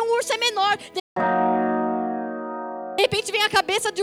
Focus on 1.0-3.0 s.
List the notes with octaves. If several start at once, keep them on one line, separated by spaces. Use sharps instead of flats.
F#3 A#3 D#4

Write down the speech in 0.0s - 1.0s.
um urso é menor. De